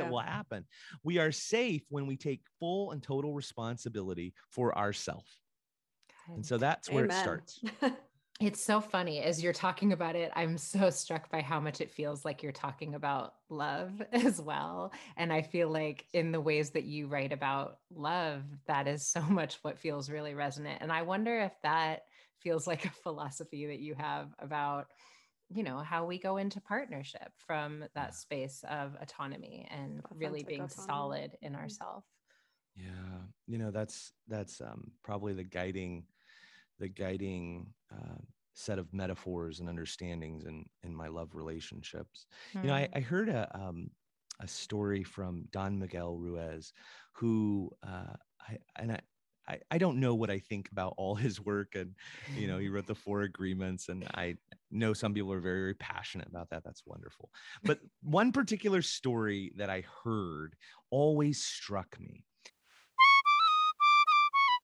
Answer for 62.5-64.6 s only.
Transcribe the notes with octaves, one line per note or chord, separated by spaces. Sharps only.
C6
C#6
D6
E6
D#6
D6
D#6
D6
C#6
B5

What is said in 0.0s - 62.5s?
that will happen we are safe when we take full and total responsibility for ourselves and so that's where Amen. it starts It's so funny as you're talking about it. I'm so struck by how much it feels like you're talking about love as well. And I feel like in the ways that you write about love, that is so much what feels really resonant. And I wonder if that feels like a philosophy that you have about, you know, how we go into partnership from that space of autonomy and Authentic really being autonomy. solid in mm-hmm. ourselves. Yeah. You know, that's, that's um, probably the guiding the guiding uh, set of metaphors and understandings in in my love relationships. Mm. You know, I, hmm. I heard a um, a story from Don Miguel Ruiz, who uh, I and I. I, I don't know what I think about all his work. And, you know, he wrote the four agreements. And I know some people are very, very passionate about that. That's wonderful. But one particular story that I heard always struck me.